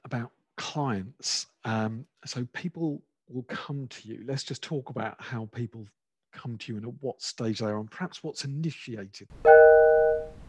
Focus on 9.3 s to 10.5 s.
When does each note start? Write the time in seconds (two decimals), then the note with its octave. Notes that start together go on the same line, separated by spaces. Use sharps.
9.45 A#4 D#5 G5 F#6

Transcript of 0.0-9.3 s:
about clients. Um, so people will come to you. Let's just talk about how people come to you and at what stage they're on, perhaps what's initiated